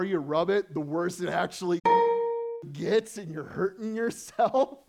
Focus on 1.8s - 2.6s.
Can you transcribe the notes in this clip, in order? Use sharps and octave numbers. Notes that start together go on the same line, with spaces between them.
A#4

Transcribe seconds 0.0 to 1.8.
you rub it, the worse it actually